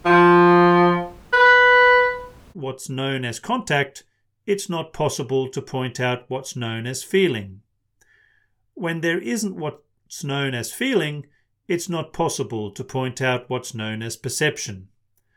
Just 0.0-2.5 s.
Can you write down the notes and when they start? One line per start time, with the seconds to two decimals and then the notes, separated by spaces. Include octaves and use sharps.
0.06 F3
1.33 B4